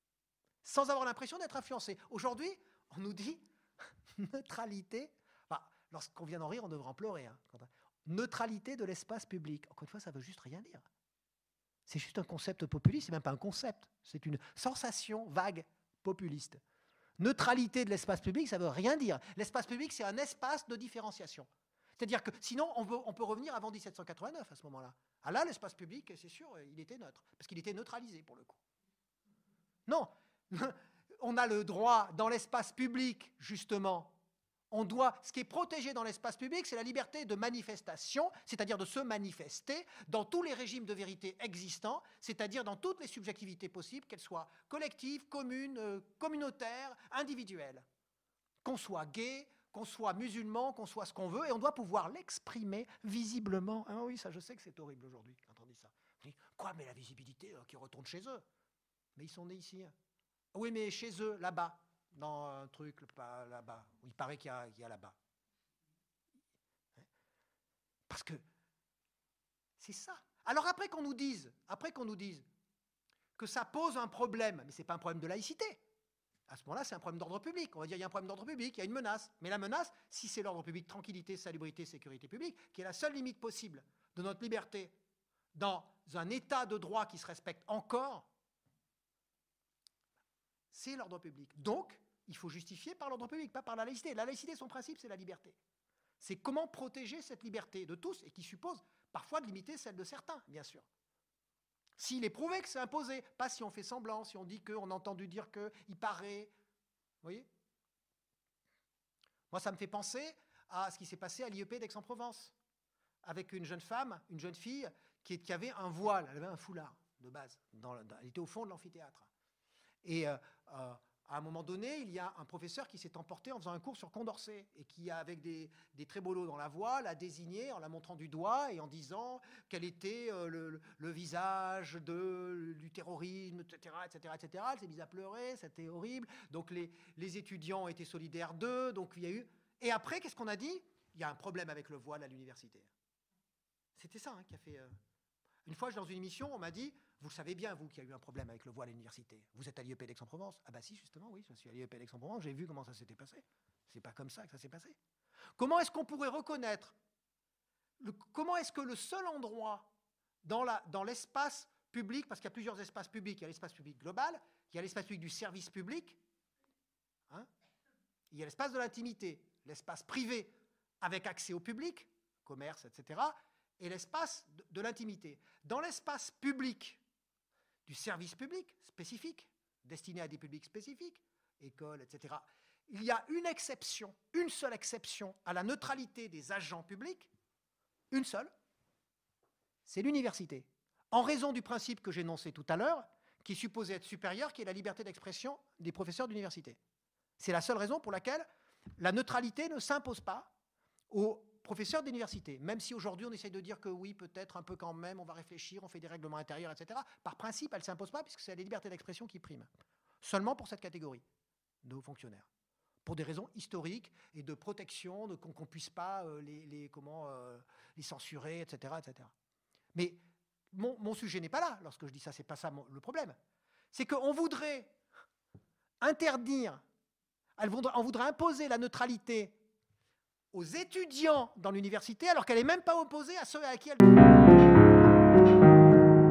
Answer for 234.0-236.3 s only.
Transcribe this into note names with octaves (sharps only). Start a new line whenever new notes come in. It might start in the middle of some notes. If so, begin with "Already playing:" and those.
Already playing: B2 G3
C#2
F3
G#2
G#2
F#3
D#3
D#3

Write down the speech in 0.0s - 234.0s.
sans avoir l'impression d'être influencés. Aujourd'hui, on nous dit neutralité. lorsqu'on vient d'en rire, on devrait en pleurer. Hein, neutralité de l'espace public. Encore une fois, ça veut juste rien dire. C'est juste un concept populiste, c'est même pas un concept, c'est une sensation vague populiste. Neutralité de l'espace public, ça veut rien dire. L'espace public, c'est un espace de différenciation. C'est-à-dire que sinon, on on peut, revenir avant 1789 à ce moment-là. Ah là, l'espace public, c'est sûr, il était neutre, parce qu'il était neutralisé pour le coup. Non, on a le droit dans l'espace public, justement, on doit, ce qui est protégé dans l'espace public, c'est la liberté de manifestation, c'est-à-dire de se manifester dans tous les régimes de vérité existants, c'est-à-dire dans toutes les subjectivités possibles, qu'elles soient collectives, communes, euh, communautaires, individuelles. Qu'on soit gay, qu'on soit musulman, qu'on soit ce qu'on veut, et on doit pouvoir l'exprimer visiblement. Ah oui, ça, je sais que c'est horrible aujourd'hui quand on dit ça. quoi, mais la visibilité euh, qui retourne chez eux. Mais ils sont nés ici. Oui, mais chez eux, là-bas dans un truc là-bas, où il paraît qu'il y a, là-bas. Parce que c'est ça. Alors après qu'on nous dise, après qu'on nous dise que ça pose un problème, mais ce n'est pas un problème de laïcité. À ce moment-là, c'est un problème d'ordre public. On va dire qu'il y a un problème d'ordre public, il y a une menace. Mais la menace, si c'est l'ordre public, tranquillité, salubrité, sécurité publique, qui est la seule limite possible de notre liberté dans un état de droit qui se respecte encore, c'est l'ordre public. Donc, il faut justifier par l'ordre public, pas par la laïcité. La laïcité, son principe, c'est la liberté. C'est comment protéger cette liberté de tous et qui suppose parfois de limiter celle de certains, bien sûr. S'il est prouvé que c'est imposé, pas si on fait semblant, si on dit qu'on a entendu dire que, il paraît. Vous voyez? Moi, ça me fait penser à ce qui s'est passé à l'IEP d'Aix-en-Provence, avec une jeune femme, une jeune fille, qui, avait un voile, elle avait un foulard de base, elle était au fond de l'amphithéâtre. Et euh, euh, à un moment donné, il y a un professeur qui s'est emporté en faisant un cours sur Condorcet et qui, avec des, des trébolos dans la voix, l'a désigné en la montrant du doigt et en disant quel était euh, le, visage du terrorisme, etc., etc., etc. Elle s'est mise à pleurer, c'était horrible. Donc les, les étudiants étaient solidaires d'eux. Donc il y a eu. Et après, qu'est-ce qu'on a dit? Il y a un problème avec le voile à l'université. C'était ça hein, qui a fait. Une fois, dans une émission, on m'a dit vous savez bien, vous, qu'il y a eu un problème avec le voile à l'université. Vous êtes à l'IEP d'Aix-en-Provence Ah bah si, justement, oui, je suis à l'IEP d'Aix-en-Provence, j'ai vu comment ça s'était passé. C'est pas comme ça que ça s'est passé. Comment est-ce qu'on pourrait reconnaître Comment est-ce que le seul endroit dans l'espace public, parce qu'il y a plusieurs espaces publics, il y a l'espace public global, il y a l'espace public du service public, hein, il y a l'espace de l'intimité, l'espace privé avec accès au public, commerce, etc., et l'espace de l'intimité. Dans l'espace public, du service public spécifique, destiné à des publics spécifiques, écoles, etc. Il y a une exception, une seule exception à la neutralité des agents publics, une seule, c'est l'université. En raison du principe que énoncé tout à l'heure, qui supposé être supérieur, qui est la liberté d'expression des professeurs d'université. C'est la seule raison pour laquelle la neutralité ne s'impose pas aux professeur d'université, même si aujourd'hui on essaye de dire que oui, peut-être un peu quand même, on va réfléchir, on fait des règlements intérieurs, etc., par principe, elle ne s'impose pas puisque c'est la liberté d'expression qui prime. Seulement pour cette catégorie de fonctionnaires. Pour des raisons historiques et de protection, de, qu'on ne puisse pas euh, euh, les censurer, etc. etc. Mais mon, sujet n'est pas là lorsque je dis ça, c'est pas ça le problème. C'est qu'on voudrait interdire, on voudrait imposer la neutralité aux étudiants dans l'université, alors qu'elle n'est même pas opposée à ceux à qui elle